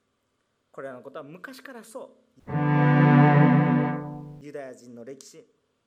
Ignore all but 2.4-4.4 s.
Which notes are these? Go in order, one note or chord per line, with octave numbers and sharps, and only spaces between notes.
D3 F3 B3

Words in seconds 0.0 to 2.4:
これらのことは昔からそう。